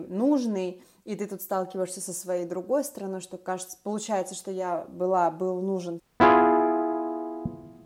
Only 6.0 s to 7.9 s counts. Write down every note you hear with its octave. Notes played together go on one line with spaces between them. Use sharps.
B3 E4 F4 G#4